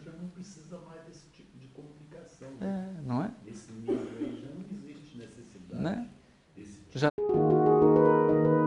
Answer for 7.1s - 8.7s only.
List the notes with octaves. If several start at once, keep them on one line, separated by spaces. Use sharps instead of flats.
G#4
F#4
D#3 A#3 D#4 F4
F#4
G#4
D#3 A#3 D#4 A#4
B4
A#4
D#3 A#3 D#4 D#5
B4